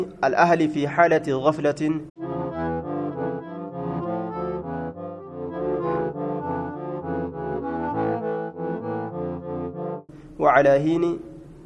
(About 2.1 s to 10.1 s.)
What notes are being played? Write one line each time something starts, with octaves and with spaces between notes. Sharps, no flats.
E2 C#3 F3 E4
E4
D4
E2 E3 E4
G2 D3 F3
F2 C#3 E3 E4
D4
E4
G2 F3 E4
E2 C#3 F3
A2 F3 F4
D2 D3 F3 A4
E2 C#3 E3
G2 F3
F2 D3 F3 G4
D2 D3 F3 E4
D2 C#3 E3 F4
G2 D3 F3
F2 C#3 E3 D4
D2 D3 F3
F2 C#3 E3
D2 C#3 E3
A#3
E2 E3 C#4
D4
A2 E3 C#4
A#3
A2 E3 A3
F2 E3
A3
A2 E3 A#3
F2 D3 F3
F2 D3 F3
G2 D3 F3